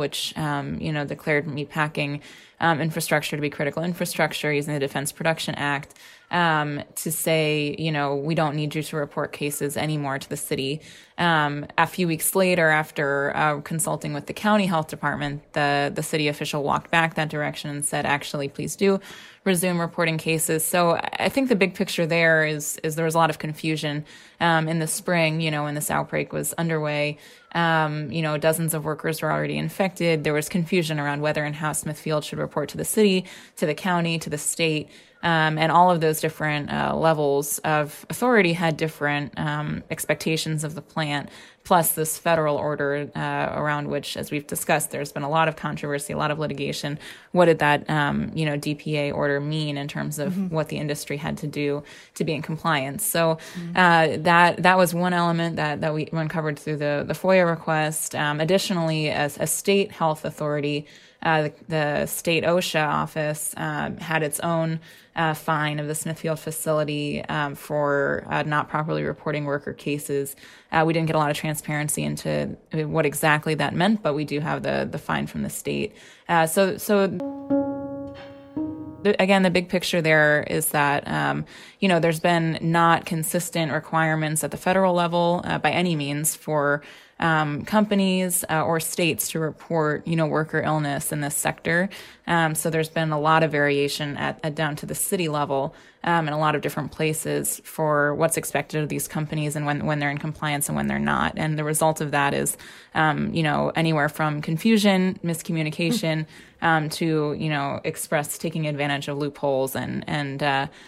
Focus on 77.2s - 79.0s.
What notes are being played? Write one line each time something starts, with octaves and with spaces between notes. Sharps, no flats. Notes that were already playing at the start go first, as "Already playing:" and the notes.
Already playing: C#4
C#4
D#4